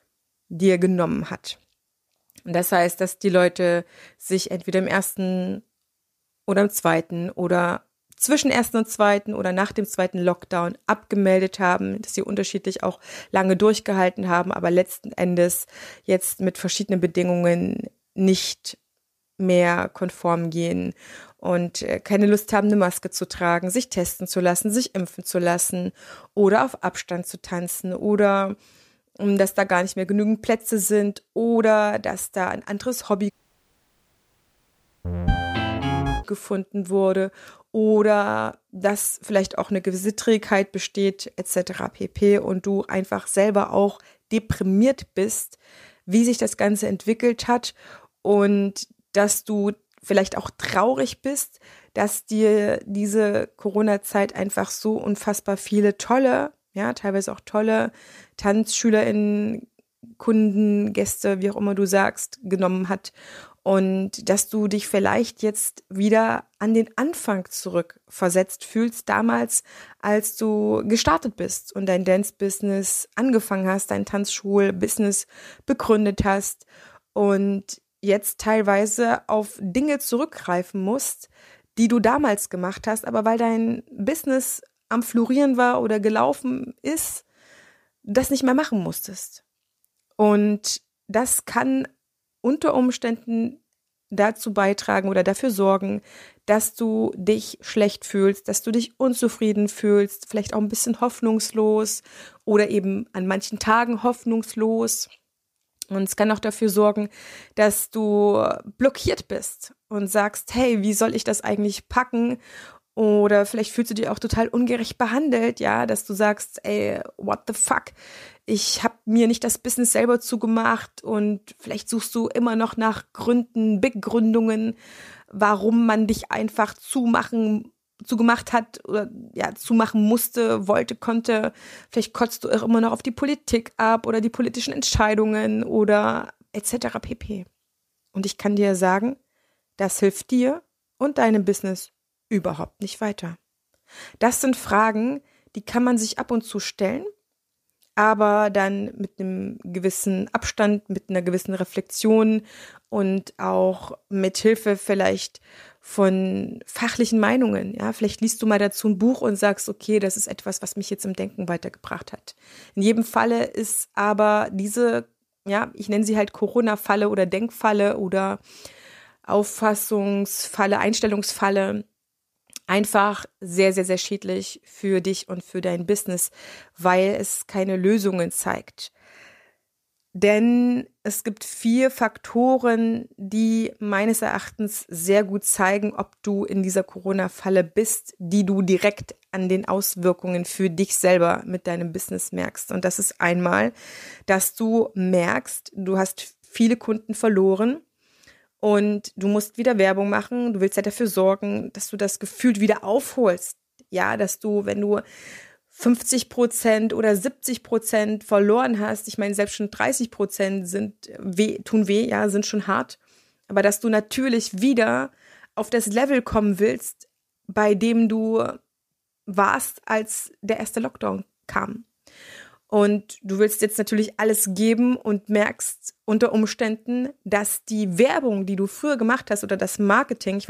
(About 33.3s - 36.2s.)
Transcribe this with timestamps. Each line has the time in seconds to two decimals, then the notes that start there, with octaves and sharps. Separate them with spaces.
35.05 F2
35.28 C4 G5
35.55 A2 E4
35.82 C#3 G#5
36.06 A1 G#5